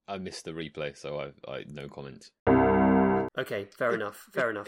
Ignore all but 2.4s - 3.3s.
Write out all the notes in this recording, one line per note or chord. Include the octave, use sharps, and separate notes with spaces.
C2 G2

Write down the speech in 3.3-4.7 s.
Okay, fair enough. Fair enough.